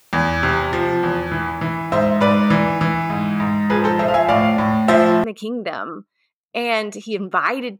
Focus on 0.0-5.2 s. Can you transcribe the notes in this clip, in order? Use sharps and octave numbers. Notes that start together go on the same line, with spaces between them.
E2
C3
F3
E2
E3
E3
G#2 C5 E5
G#2 B4 D5
E3
E3
G#2
G#2
F3 G#4 B4
A4 C5
F3 C5 E5
F5
E5 G#5
A2 D5 F5
A2
F3 C5 E5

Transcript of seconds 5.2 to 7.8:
the kingdom and he invited